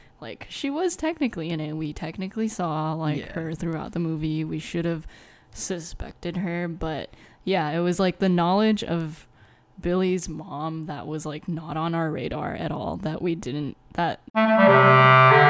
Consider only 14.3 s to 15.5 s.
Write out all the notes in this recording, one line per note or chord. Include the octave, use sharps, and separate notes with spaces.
A3
A3
G3
C3
D3